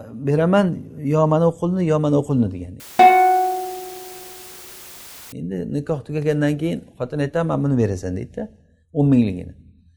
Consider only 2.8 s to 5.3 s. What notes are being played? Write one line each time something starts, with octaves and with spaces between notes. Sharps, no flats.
F4 F#4 F#5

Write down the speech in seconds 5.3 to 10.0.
Endi nikoh tugagandan keyin xotin aytadi man buni berasan deydida o'n mingligini